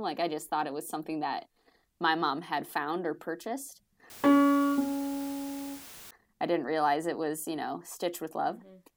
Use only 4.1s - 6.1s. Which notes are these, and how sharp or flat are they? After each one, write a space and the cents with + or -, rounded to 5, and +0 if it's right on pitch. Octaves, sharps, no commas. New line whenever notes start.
C#4 +30
C#4 +10